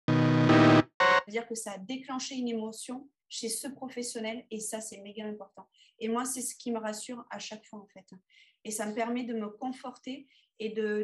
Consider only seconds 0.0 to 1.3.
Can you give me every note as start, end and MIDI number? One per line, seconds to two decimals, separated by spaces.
0.08 0.48 47
0.08 0.48 51
0.49 0.80 46
0.49 0.80 51
0.49 0.80 59
0.49 0.80 63
0.49 0.80 64
0.49 0.80 67
1.00 1.18 72
1.00 1.18 73
1.00 1.18 78
1.00 1.18 82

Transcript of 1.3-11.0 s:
dire que ça a déclenché une émotion chez ce professionnel et ça, c'est méga important. Et moi, c'est ce qui me rassure à chaque fois, en fait. Et ça me permet de me conforter et de,